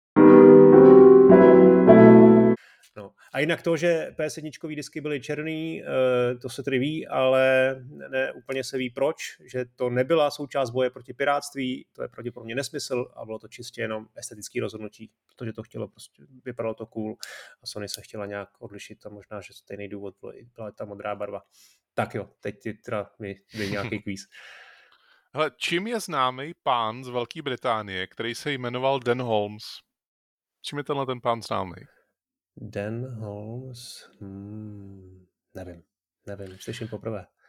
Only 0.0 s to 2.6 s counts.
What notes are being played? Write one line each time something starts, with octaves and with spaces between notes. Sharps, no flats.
D#3 G3 B3
G3 C4 F#4
F#3 C4 E4 B4
B2 A3 E4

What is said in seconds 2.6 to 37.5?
No. A jinak to, že PS1 disky byly černý, eh, to se tedy ví, ale ne úplně se ví proč, že to nebyla součást boje proti piráctví, to je pravděpodobně nesmysl a bylo to čistě jenom estetický rozhodnutí, protože to chtělo prostě, vypadalo to cool a Sony se chtěla nějak odlišit a možná, že stejný důvod byla ta modrá barva. Tak jo, teď ty teda mi nějaký kvíz. Hele, čím je známý pán z Velké Británie, který se jmenoval Dan Holmes? Čím je tenhle ten pán známý? Dan Holmes, hmm, nevím, nevím, slyším poprvé.